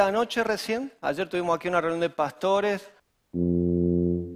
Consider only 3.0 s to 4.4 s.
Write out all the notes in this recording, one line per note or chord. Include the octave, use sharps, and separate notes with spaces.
F2